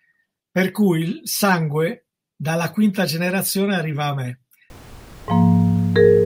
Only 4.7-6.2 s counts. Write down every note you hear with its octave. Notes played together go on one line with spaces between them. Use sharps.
G#2 F3 A#3
G#4 A#4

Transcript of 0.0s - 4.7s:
Per cui il sangue dalla quinta generazione arriva a me.